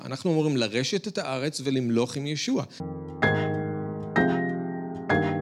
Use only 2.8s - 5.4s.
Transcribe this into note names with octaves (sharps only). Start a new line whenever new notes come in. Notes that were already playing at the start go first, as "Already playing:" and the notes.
Already playing: F2 D#3
G#2 D#3 G#3 G#6 C7
C3 F3 G#3 G6 A#6
G2 D#3 A#3 G#6 C7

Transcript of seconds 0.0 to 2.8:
אנחנו אמורים לרשת את הארץ ולמלוך עם ישוע.